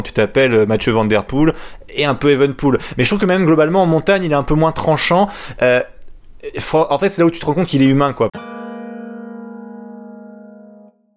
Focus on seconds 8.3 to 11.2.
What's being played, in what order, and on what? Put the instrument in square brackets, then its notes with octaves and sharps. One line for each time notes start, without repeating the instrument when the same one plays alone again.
[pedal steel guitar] G#3 A#3 B4 D6